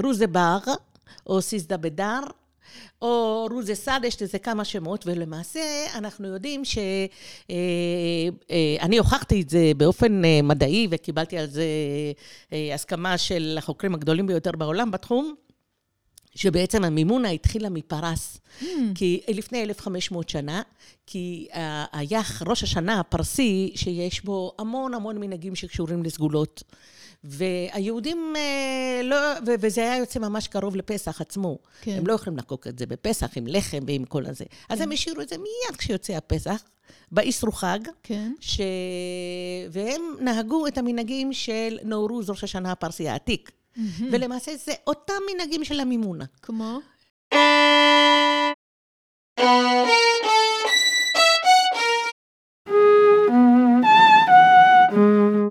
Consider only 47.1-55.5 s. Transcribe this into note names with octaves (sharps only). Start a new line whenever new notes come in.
D4 B5
B3
A#4
A4
B6
E5
F#5
A#4
G#4
B3
A5
F#5
G#3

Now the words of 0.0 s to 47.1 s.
רוזה בר, או סיסדה בדר, או רוזה סד, יש לזה כמה שמות, ולמעשה אנחנו יודעים ש... אה, אני הוכחתי את זה באופן מדעי, וקיבלתי על זה הסכמה של החוקרים הגדולים ביותר בעולם בתחום. שבעצם המימונה התחילה מפרס, Hmm. כי לפני 1,500 שנה, כי אה, היה ראש השנה הפרסי, שיש בו המון המון מנהגים שקשורים לסגולות. והיהודים, אה, לא, וזה היה יוצא ממש קרוב לפסח עצמו. כן. הם לא יכולים לחגוג את זה בפסח עם לחם ועם כל הזה. אז הם השאירו את זה מיד כשיוצא הפסח, באסרו חג, כן. ש... והם נהגו את המנהגים של נורוז, ראש השנה הפרסי העתיק. ולמעשה זה אותם מנהגים של המימונה. כמו?